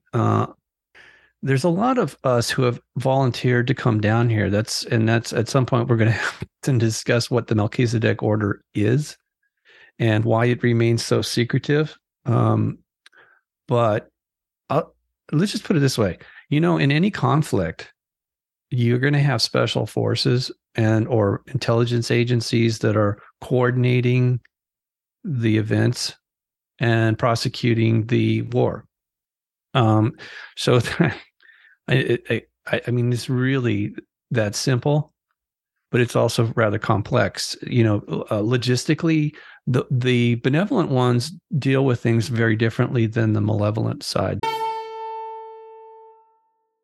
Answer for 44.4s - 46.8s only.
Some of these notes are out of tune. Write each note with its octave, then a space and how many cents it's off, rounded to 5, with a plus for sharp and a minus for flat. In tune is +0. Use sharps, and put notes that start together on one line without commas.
A4 +20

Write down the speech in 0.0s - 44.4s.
Uh, there's a lot of us who have volunteered to come down here. That's and that's at some point we're going to have to discuss what the Melchizedek order is and why it remains so secretive. Um, but I'll, let's just put it this way: you know, in any conflict, you're going to have special forces and or intelligence agencies that are coordinating the events and prosecuting the war. Um, so I, I, I mean, it's really that simple, but it's also rather complex. You know, uh, logistically, the the benevolent ones deal with things very differently than the malevolent side.